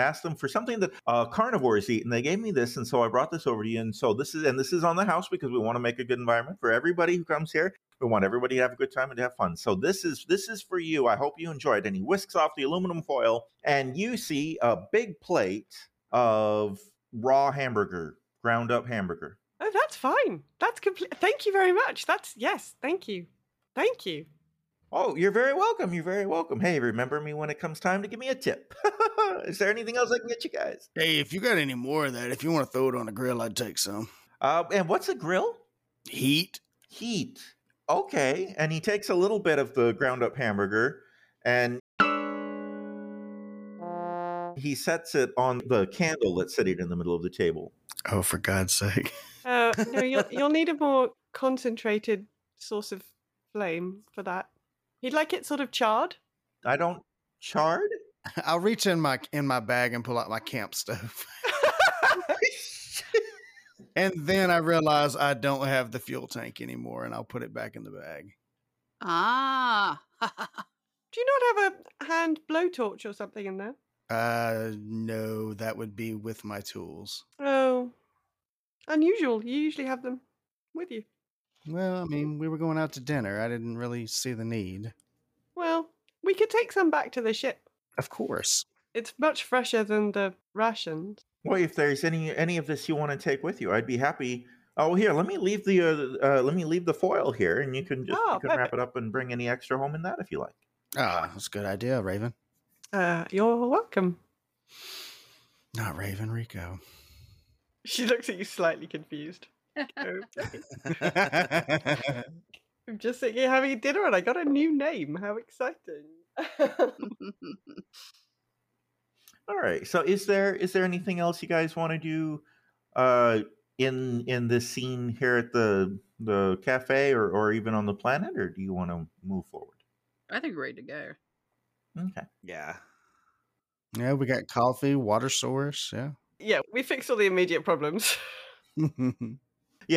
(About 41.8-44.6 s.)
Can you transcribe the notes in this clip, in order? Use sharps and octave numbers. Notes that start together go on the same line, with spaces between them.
G#3 D4 B4 C#5 E6
F3